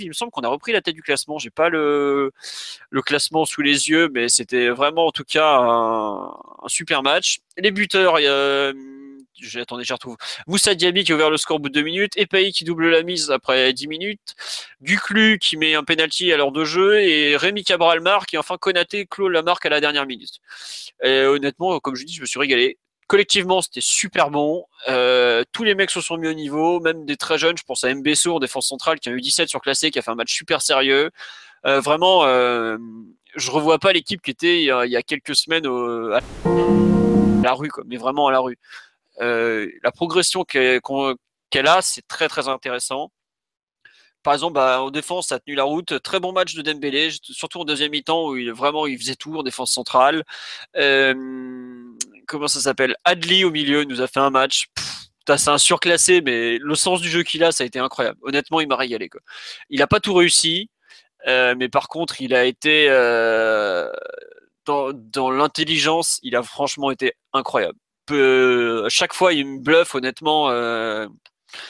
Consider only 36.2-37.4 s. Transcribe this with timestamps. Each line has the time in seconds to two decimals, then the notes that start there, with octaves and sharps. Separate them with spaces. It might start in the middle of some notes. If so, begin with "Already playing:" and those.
36.45 F3 A#4
36.68 G#2
36.90 A#3
37.14 G#2